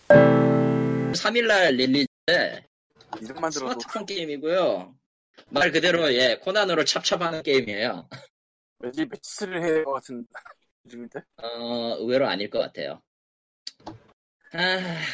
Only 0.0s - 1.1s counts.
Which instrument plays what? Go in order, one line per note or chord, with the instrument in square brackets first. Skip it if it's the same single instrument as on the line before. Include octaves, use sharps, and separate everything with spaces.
[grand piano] C3 E3 A3 C4 [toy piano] D5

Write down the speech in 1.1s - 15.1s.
3일날 릴리즈인데 이름만 들어도 스마트폰 게임이고요. 말 그대로 예 코난으로 찹찹하는 게임이에요. 왠지 매치스를 해야 될것 같은 이름인데? 어 의외로 아닐 것 같아요. 아